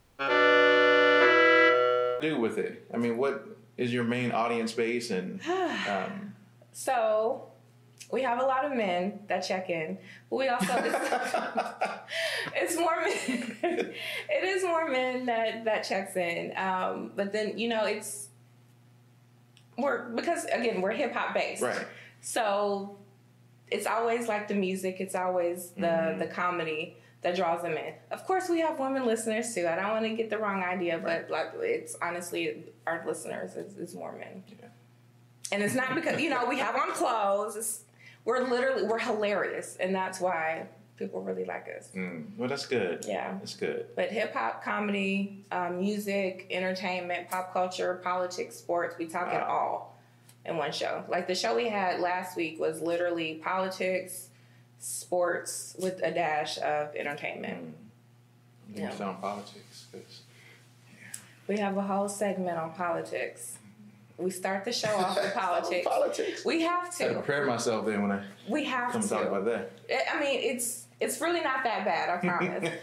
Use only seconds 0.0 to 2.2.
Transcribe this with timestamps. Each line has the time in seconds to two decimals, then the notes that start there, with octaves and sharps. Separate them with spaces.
0.20 C#3
0.28 B2 D4
1.20 B2 E4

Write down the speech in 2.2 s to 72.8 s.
do with it. I mean, what is your main audience base and um, So we have a lot of men that check in, but we also it's, more men. it is more men that that checks in. Um, but then you know it's we're because again we're hip hop based, right? So it's always like the music. It's always the Mhm. the comedy that draws them in. Of course, we have women listeners too. I don't want to get the wrong idea, but like it's honestly our listeners is, is more men. Yeah. And it's not because you know we have on clothes. It's, we're literally we're hilarious, and that's why people really like us. Mm, well, that's good. Yeah. that's good. But hip hop, comedy, um, music, entertainment, pop culture, politics, sports, we talk it all in one show. Like the show we had last week was literally politics, sports with a dash of entertainment. You Yeah. sound politics 'cause- We have a whole segment on politics. We start the show off with politics. politics. We have I to. prepare myself then when I We have come to. talk about that. I mean, it's it's really not that bad, I promise,